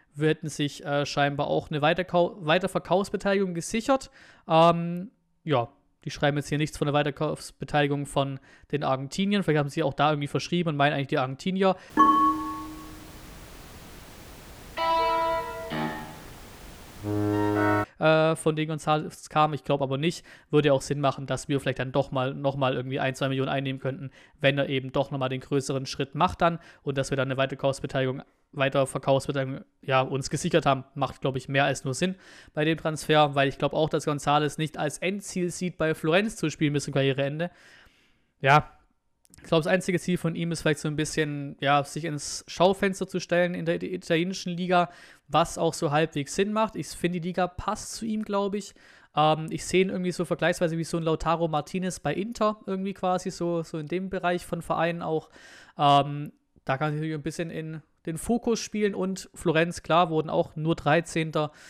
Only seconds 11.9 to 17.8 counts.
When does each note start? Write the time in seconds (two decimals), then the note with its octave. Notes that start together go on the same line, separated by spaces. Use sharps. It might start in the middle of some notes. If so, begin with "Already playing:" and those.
11.97 D#4 C#6
14.78 E5 G5 B5
14.98 A#4
15.72 D#2 F#4
17.02 G#2
17.32 A#5
17.55 D#4 F#4 E5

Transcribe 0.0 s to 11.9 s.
wir hätten sich äh, scheinbar auch eine Weiterverkaufsbeteiligung gesichert. Ähm, ja, die schreiben jetzt hier nichts von der Weiterkaufsbeteiligung von den Argentiniern. Vielleicht haben sie auch da irgendwie verschrieben und meinen eigentlich die Argentinier,